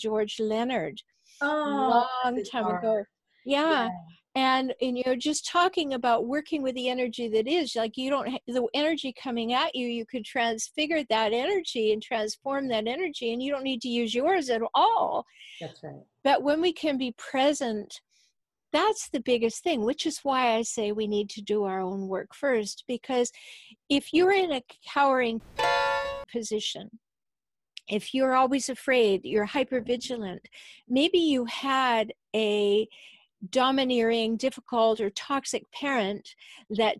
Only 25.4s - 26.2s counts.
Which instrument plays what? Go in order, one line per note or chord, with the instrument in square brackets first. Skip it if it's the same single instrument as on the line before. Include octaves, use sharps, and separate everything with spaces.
[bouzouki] B4 F5 [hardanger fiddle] C#5 [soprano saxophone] A5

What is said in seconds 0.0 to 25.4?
George Leonard oh, long time ago. Yeah. yeah and and you know just talking about working with the energy that is like you don't the energy coming at you you could transfigure that energy and transform that energy and you don't need to use yours at all. That's right. But when we can be present that's the biggest thing which is why i say we need to do our own work first because if you're in a cowering